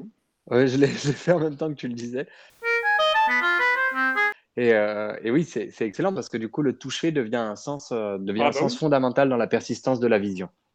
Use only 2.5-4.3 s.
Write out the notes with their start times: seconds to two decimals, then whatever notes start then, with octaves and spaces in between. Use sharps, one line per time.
2.65 A#4
2.84 G#5
2.99 D#5
3.15 A5
3.29 B3
3.42 F4
3.59 B4
3.76 C5
3.94 C4
4.16 G#4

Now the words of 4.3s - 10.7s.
Et, euh, et oui, c'est excellent parce que du coup, le toucher devient un sens, euh, devient ah un bah sens fondamental dans la persistance de la vision.